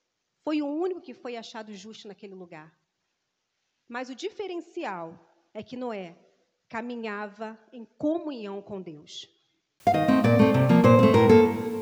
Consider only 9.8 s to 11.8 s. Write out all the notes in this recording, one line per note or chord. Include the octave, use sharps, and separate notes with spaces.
F5
D#3 D#5
A3 C4
A#2 D5
A3 C4
C3
F3 A#3
A#2 C5
A3 C4
A2 A#4
A#3 A4